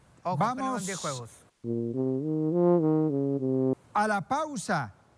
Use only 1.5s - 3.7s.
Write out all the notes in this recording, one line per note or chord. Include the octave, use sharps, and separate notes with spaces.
A#2
C3
D#3
F3
D#3
C#3
C3